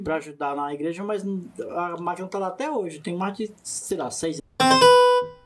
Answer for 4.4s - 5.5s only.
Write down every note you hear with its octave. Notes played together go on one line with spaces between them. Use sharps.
C4
C5
B4